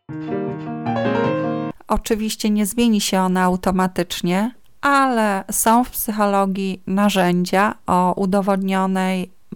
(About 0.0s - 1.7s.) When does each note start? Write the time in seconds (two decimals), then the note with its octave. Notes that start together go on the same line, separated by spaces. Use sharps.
0.09 D#3
0.27 G3 A#3
0.48 D#3
0.66 A#3
0.85 A#2 G5
0.96 C#5
1.05 G#3 C4 C5
1.15 A#4
1.24 D#3 C5
1.43 A#3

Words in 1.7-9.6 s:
Oczywiście nie zmieni się ona automatycznie, ale są w psychologii narzędzia o udowodnionej